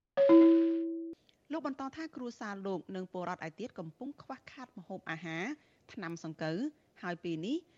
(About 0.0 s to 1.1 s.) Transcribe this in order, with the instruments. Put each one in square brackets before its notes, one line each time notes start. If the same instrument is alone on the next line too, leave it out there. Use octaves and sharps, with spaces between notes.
[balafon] C#5
E4
E4